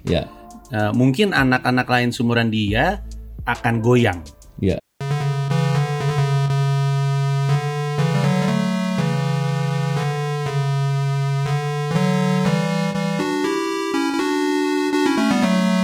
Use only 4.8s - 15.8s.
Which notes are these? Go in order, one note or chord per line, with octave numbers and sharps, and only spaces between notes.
C#3
D3
C#3
C#3 E3
D3
C#3
D3
C#3
C#3
D3
C#3 E3
G3
D3 F#3
G3
F#3 A3
C#3 E3
D3
C#3
D3
E3
D3 F#3
E3 G3
E3 G3
D4 F#4
E4 G4
C#4 E4
E4
D4 F#4
D4 F#4
C#4 E4
A3 C#4
G3 B3
F#3 A3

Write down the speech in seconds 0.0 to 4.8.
iya, Eh, mungkin anak-anak lain sumuran dia akan goyang iya.